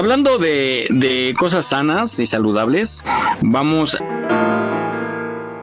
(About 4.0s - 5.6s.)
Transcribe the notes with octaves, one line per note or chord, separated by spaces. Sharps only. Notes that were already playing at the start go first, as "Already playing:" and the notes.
Already playing: E3 G3
A#3
E4
A2 D#4 F4
G3
E3
A#3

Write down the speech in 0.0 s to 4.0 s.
hablando de, de cosas sanas y saludables, vamos